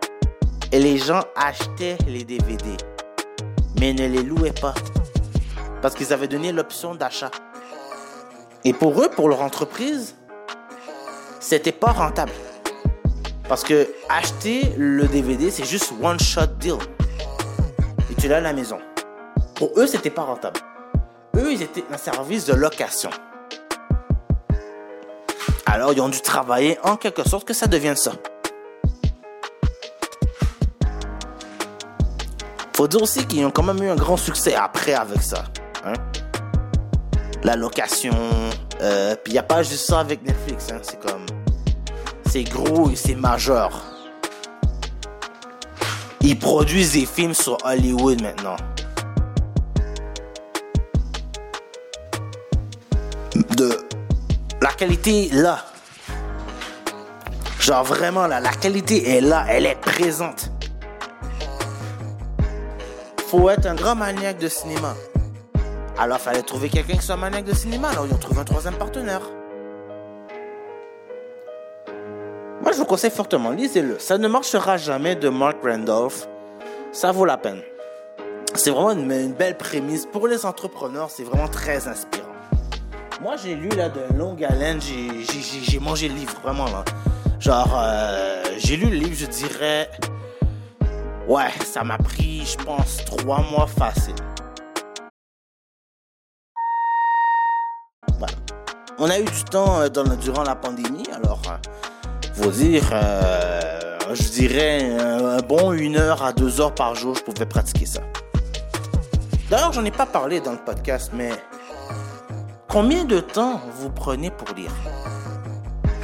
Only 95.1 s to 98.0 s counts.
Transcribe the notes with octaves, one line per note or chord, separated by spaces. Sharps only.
A#5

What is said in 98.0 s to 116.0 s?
On a eu du temps euh, durant la pandémie, alors, euh, faut dire, euh, je dirais un bon une heure à deux heures par jour, je pouvais pratiquer ça. D'ailleurs, j'en ai pas parlé dans le podcast, mais combien de temps vous prenez pour lire?